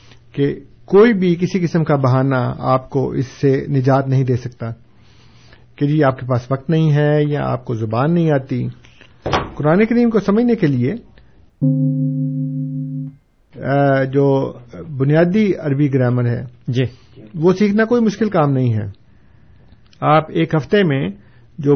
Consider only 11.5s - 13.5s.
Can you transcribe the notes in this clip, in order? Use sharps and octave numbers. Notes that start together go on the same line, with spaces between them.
D3 C4